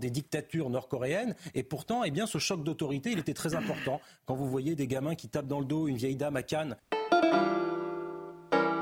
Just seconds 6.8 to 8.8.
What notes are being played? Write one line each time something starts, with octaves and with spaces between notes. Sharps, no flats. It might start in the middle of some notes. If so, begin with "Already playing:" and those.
A4
F4
E4
E3 G3 D4 F4
E3 G3 C#4 A#4